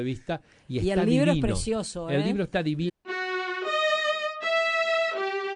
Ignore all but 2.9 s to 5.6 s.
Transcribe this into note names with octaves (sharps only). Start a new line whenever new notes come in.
F#4
D#5
E5
G4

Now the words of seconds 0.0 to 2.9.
vista. Y, y el libro es precioso. El ¿eh? libro está divino.